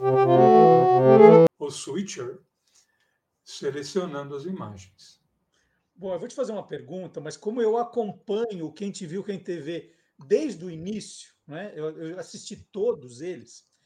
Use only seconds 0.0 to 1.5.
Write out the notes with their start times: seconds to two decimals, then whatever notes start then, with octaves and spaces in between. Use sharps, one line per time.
0.01 C3 G4
0.13 G4
0.18 C3
0.25 F4
0.35 A3 F#4
0.54 E3
0.71 C3
0.88 C3
1.05 A3 G4
1.17 G#4
1.22 E3
1.29 A4